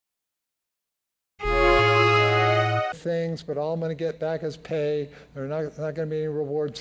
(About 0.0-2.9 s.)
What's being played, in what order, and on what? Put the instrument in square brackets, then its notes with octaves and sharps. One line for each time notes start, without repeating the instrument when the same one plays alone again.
[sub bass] E1 [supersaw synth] F4 C#5 [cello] G#4
[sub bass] A2 [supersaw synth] D#6 E6
[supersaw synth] D#5 F#5